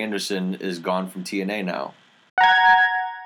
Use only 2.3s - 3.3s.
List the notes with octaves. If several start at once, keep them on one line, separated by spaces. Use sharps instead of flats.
F#5 A#5 G#6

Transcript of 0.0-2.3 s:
Anderson is gone from TNA now.